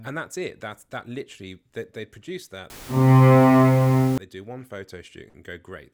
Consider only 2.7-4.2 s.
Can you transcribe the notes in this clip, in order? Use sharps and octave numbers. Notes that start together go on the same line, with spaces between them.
C3